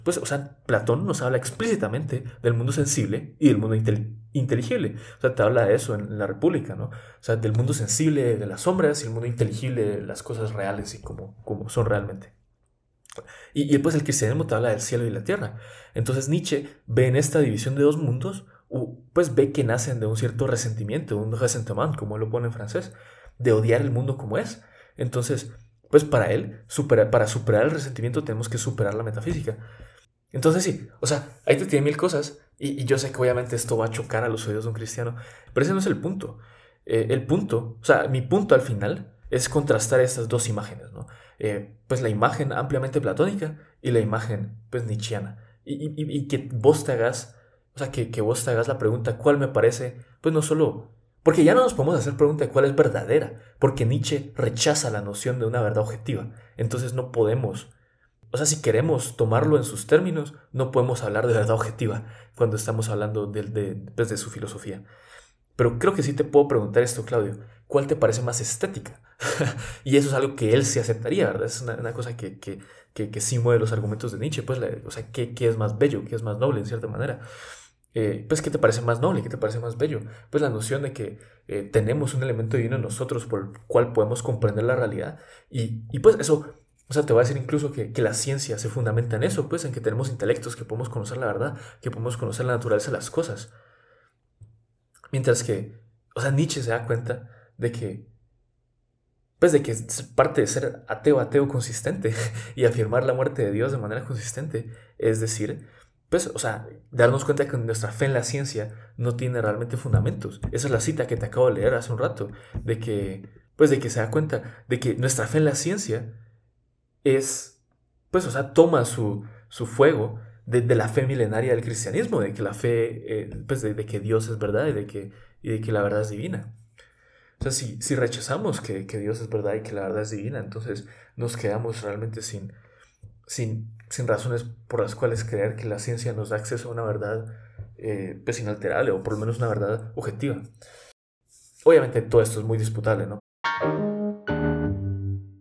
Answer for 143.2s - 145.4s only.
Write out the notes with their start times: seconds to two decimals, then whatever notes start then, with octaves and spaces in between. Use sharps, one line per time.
143.44 A#5 C#6 F6 G6 A6 A#6
143.61 D#3 D4 G4 A#4 C#5 D#5
143.78 G#3
144.27 D#2 D4 G#4 F#6
144.67 G2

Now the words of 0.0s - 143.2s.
Pues, o sea, Platón nos habla explícitamente del mundo sensible y del mundo inteligible. O sea, te habla de eso en la República, ¿no? O sea, del mundo sensible de las sombras y el mundo inteligible de las cosas reales y como, son realmente. Y, y pues el cristianismo te habla del cielo y la tierra. Entonces Nietzsche ve en esta división de dos mundos, pues ve que nacen de un cierto resentimiento, un ressentiment, como lo pone en francés de odiar el mundo como es. Entonces, pues para él, para superar el resentimiento tenemos que superar la metafísica. Entonces sí, o sea, ahí te tiene mil cosas y, yo sé que obviamente esto va a chocar a los oídos de un cristiano, pero ese no es el punto. Eh, el punto, o sea, mi punto al final es contrastar estas dos imágenes, ¿no? Eh, pues la imagen ampliamente platónica y la imagen, pues, nietzscheana. Y, que vos te hagas, o sea, que, que vos te hagas la pregunta, ¿cuál me parece, pues no solo porque ya no nos podemos hacer pregunta de cuál es verdadera, porque Nietzsche rechaza la noción de una verdad objetiva. Entonces no podemos, o sea, si queremos tomarlo en sus términos, no podemos hablar de verdad objetiva cuando estamos hablando pues, de su filosofía. Pero creo que sí te puedo preguntar esto, Claudio. ¿Cuál te parece más estética? y eso es algo que él sí aceptaría, ¿verdad? Es una, cosa que, que, que, sí mueve los argumentos de Nietzsche. Pues, o sea, ¿qué, ¿qué, es más bello? ¿Qué es más noble, en cierta manera? Eh, pues, ¿qué te parece más noble? ¿Qué te parece más bello? Pues la noción de que eh, tenemos un elemento divino en nosotros por el cual podemos comprender la realidad. Y, y pues eso, o sea, te voy a decir incluso que, que, la ciencia se fundamenta en eso, pues en que tenemos intelectos, que podemos conocer la verdad, que podemos conocer la naturaleza de las cosas. Mientras que, o sea, Nietzsche se da cuenta de que, pues de que es parte de ser ateo, ateo consistente y afirmar la muerte de Dios de manera consistente, es decir, pues, o sea, darnos cuenta que nuestra fe en la ciencia no tiene realmente fundamentos. Esa es la cita que te acabo de leer hace un rato, de que, pues, de que se da cuenta de que nuestra fe en la ciencia es, pues, o sea, toma su, su fuego de, la fe milenaria del cristianismo, de que la fe, eh, pues, de, de, que Dios es verdad y de que, y de que la verdad es divina. O sea, si, si rechazamos que, que Dios es verdad y que la verdad es divina, entonces nos quedamos realmente sin, sin, sin razones por las cuales creer que la ciencia nos da acceso a una verdad eh, pues inalterable o por lo menos una verdad objetiva. Obviamente todo esto es muy disputable, ¿no?